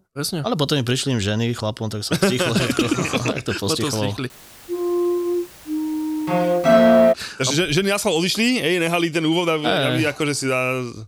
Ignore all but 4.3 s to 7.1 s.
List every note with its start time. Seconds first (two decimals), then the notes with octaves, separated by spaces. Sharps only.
4.69 F4
5.66 D#4
6.27 F3
6.64 F2 A#3 E5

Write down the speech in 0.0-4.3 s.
Presne. Ale potom im prišli im ženy, chlapom, tak sa stichlo všetko. tak to Potom postichlo. stichli.